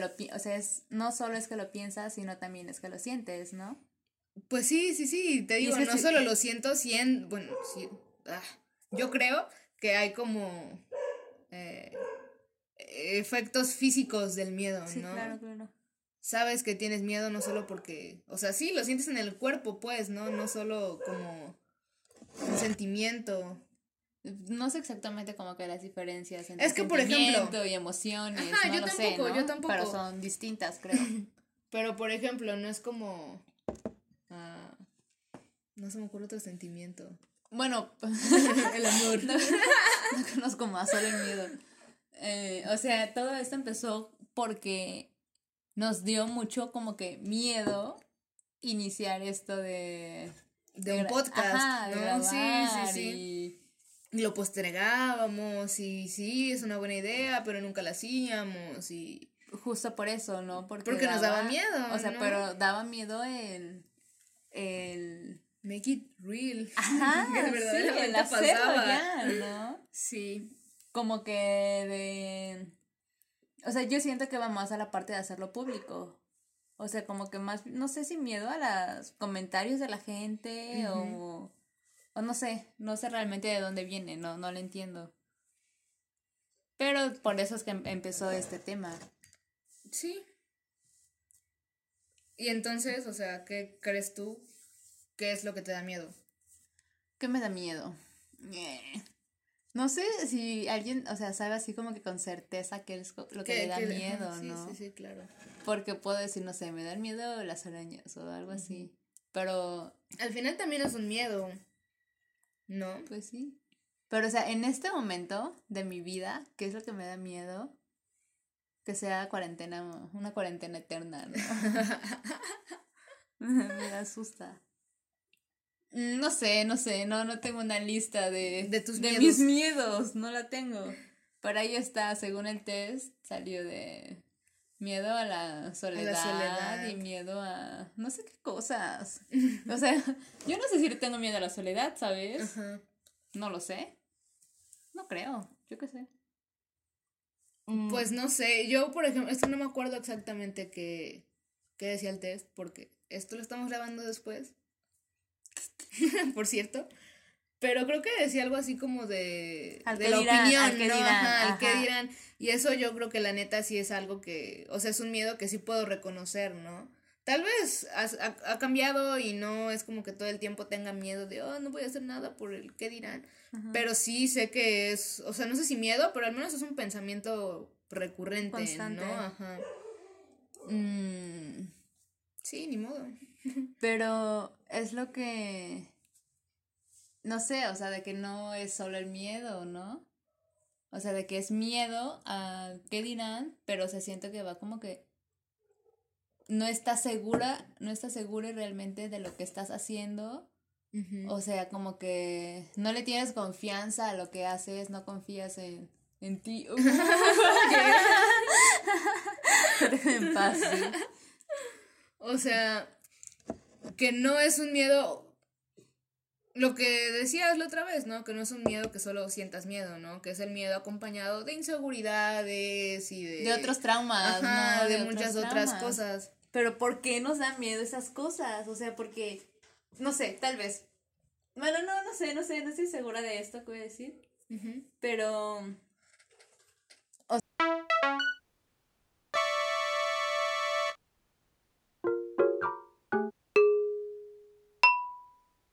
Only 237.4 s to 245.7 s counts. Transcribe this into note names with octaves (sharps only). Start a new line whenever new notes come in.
E4
E5
C#4
F#6
D5 E5 C#6
F4 A#4
F4 F#4 G#4 A#4 C#5
A#5 B5 D6 F6 G6
A3 G4 G#4 G#5 F#6
G#4
B5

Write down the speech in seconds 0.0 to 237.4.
lo o sea, es no solo es que lo piensas, sino también es que lo sientes, ¿no? Pues sí, sí, sí, te digo, no solo lo siento, cien, bueno, sí, ah, yo creo que hay como eh, efectos físicos del miedo, Sí, ¿no? claro, claro. Sabes que tienes miedo no solo porque, o sea, sí, lo sientes en el cuerpo, pues, ¿no? No solo como un sentimiento. No sé exactamente como que las diferencias entre Es que, por ejemplo- sentimiento y emociones, Ajá, no yo lo sé, tampoco, ¿no? yo tampoco. Pero son distintas, creo. Pero, por ejemplo, no es como... ah, no se me ocurre otro sentimiento. Bueno, el amor. no, no conozco más, solo el miedo. Eh, o sea, todo esto empezó porque nos dio mucho como que miedo iniciar esto de... De un podcast, Ajá, de ¿no? Sí, sí, sí. y- Y lo postergábamos y sí, es una buena idea, pero nunca la hacíamos y... Justo por eso, ¿no? Porque, Porque nos daba miedo, O sea, ¿no? pero daba miedo el... el Make it real. Ajá, Que sí, pasaba. ya, ¿no? Sí. Como que de... O sea, yo siento que va más a la parte de hacerlo público. O sea, como que más, no sé si miedo a los comentarios de la gente o... O no sé, no sé realmente de dónde viene, no, no lo entiendo. Pero por eso es que em- empezó este tema. Sí. Y entonces, o sea, ¿qué crees tú? ¿Qué es lo que te da miedo? ¿Qué me da miedo? Eh, No sé si alguien, o sea, sabe así como que con certeza qué es lo que ¿Qué- le da miedo, sí, ¿no? Sí, sí, claro. Porque puedo decir, no sé, me dan miedo las arañas o algo así. Pero, Al final también es un miedo, ¿no? pues sí. Pero, o sea, en este momento de mi vida, ¿qué es lo que me da miedo? Que sea cuarentena, una cuarentena eterna, ¿no? me asusta. Mm, No sé, no sé, no, no tengo una lista de, De tus de miedos. mis miedos, no la tengo. Pero ahí está, según el test, salió de miedo a la soledad, soledad. y miedo a no sé qué cosas. O sea, yo no sé si tengo miedo a la soledad, ¿sabes? No lo sé. No creo, yo qué sé. Pues no sé, yo por ejemplo, es que no me acuerdo exactamente qué, qué decía el test, porque esto lo estamos grabando después, por cierto, pero creo que decía algo así como de, de la opinión, ¿no? Ajá, al que dirán. Y eso yo creo que la neta sí es algo que, o sea, es un miedo que sí puedo reconocer, ¿no? Tal vez ha, cambiado y no es como que todo el tiempo tenga miedo de, oh, no voy a hacer nada por el qué dirán. Pero sí sé que es, o sea, no sé si miedo, pero al menos es un pensamiento recurrente, Constante. ¿no? Ajá. Mm, sí, ni modo. Pero es lo que no sé, o sea, de que no es solo el miedo, ¿no? O sea, de que es miedo a qué dirán, pero se siente que va como que no está segura, no está segura realmente de lo que estás haciendo. O sea, como que no le tienes confianza a lo que haces, no confías en, en ti. en paz. O sea, que no es un miedo lo que decías la otra vez, ¿no? Que no es un miedo que solo sientas miedo, ¿no? Que es el miedo acompañado de inseguridades y de... De otros traumas, ¿no? De, muchas otras cosas. Pero ¿por qué nos dan miedo esas cosas? O sea, porque, no sé, tal vez. Bueno, no, no sé, no sé, no estoy segura de esto que voy a decir. Pero, o